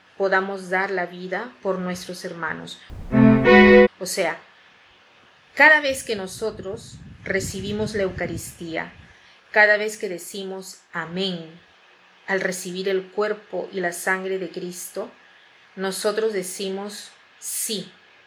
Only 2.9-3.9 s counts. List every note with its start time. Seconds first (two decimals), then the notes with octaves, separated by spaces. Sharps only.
3.12 C3 A3
3.45 G#3 F#4 B4